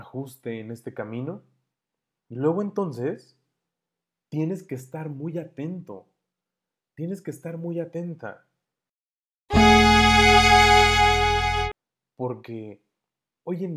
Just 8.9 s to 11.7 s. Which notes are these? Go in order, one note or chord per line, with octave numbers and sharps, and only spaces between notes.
E1 A3 G#4 F#5